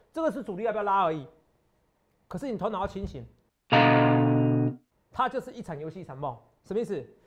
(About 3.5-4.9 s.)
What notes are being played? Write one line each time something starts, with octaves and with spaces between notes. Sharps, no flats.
B2 D3 D#5 F5 A#5